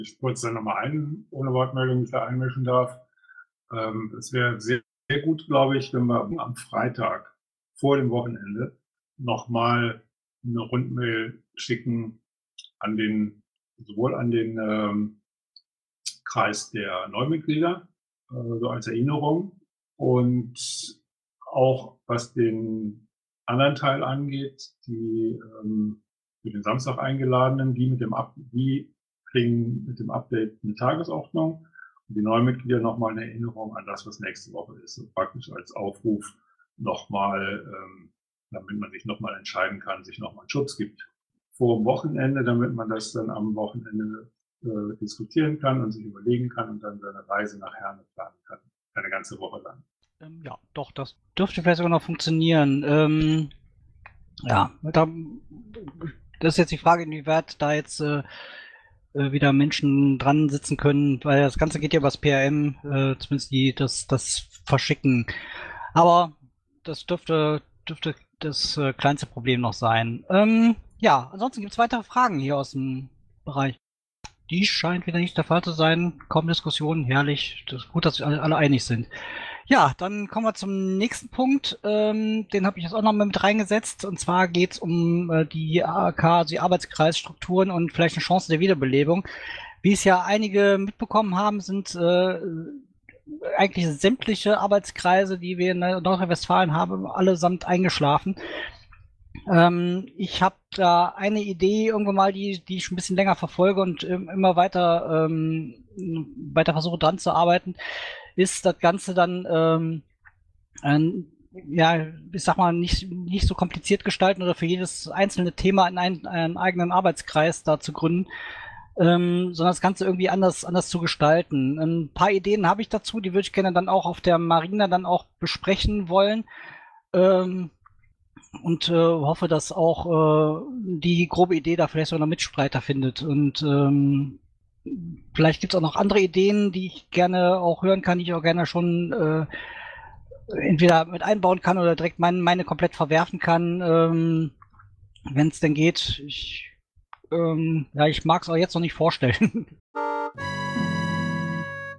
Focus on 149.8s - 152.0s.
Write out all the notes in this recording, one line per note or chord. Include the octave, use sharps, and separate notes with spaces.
D4 G#4 A#4
G1 C#5 B5
E3 G#3 B3